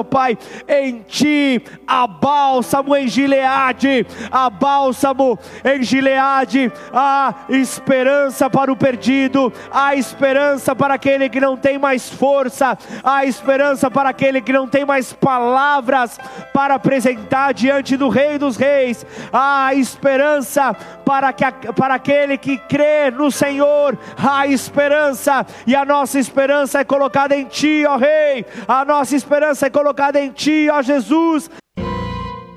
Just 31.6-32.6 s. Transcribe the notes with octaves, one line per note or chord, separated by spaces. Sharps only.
A#1 F2 F3 G3 A#3 B4 C5 C6